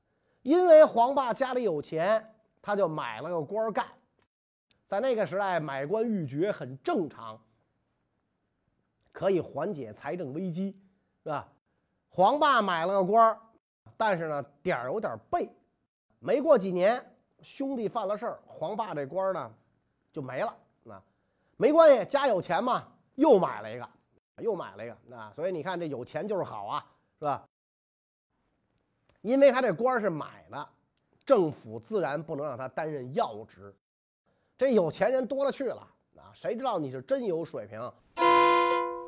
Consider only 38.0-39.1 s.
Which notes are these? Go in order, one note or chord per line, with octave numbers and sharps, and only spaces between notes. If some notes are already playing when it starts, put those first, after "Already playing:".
F4 B4